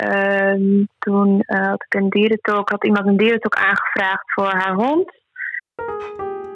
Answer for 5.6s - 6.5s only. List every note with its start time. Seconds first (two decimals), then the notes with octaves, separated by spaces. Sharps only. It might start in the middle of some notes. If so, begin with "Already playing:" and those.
5.79 A#4
5.88 G#4
6.19 G4